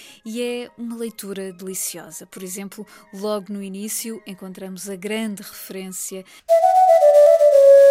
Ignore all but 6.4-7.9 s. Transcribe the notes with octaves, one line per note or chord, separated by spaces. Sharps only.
E5
F#5
F#5
E5
D5
D5
E5
D5
C#5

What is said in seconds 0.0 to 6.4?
E é uma leitura deliciosa. Por exemplo, logo no início encontramos a grande referência